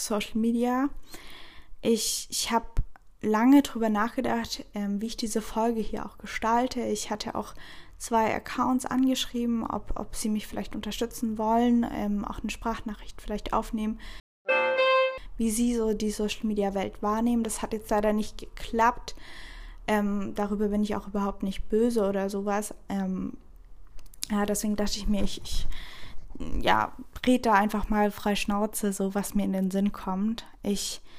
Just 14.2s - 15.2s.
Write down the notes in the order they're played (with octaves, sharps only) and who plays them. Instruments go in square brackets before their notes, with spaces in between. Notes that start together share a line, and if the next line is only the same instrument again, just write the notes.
[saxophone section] A#2 G3 D4 C5
C5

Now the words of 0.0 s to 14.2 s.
Social Media. Ich, ich habe lange drüber nachgedacht, ähm, wie ich diese Folge hier auch gestalte. Ich hatte auch zwei Accounts angeschrieben, ob, ob sie mich vielleicht unterstützen wollen, ähm, auch eine Sprachnachricht vielleicht aufnehmen,